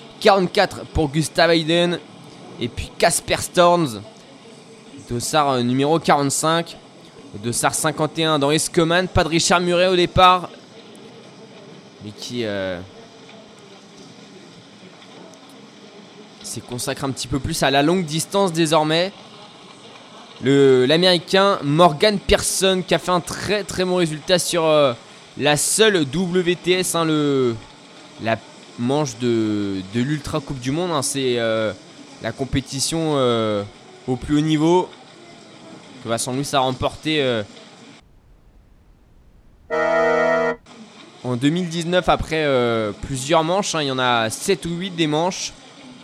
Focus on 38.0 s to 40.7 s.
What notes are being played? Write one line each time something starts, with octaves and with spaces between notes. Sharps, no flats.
E3 B3 A#4 D#5 E5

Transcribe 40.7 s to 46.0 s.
en 2019 après plusieurs manches. Hein. il y en a 7 ou 8 des manches.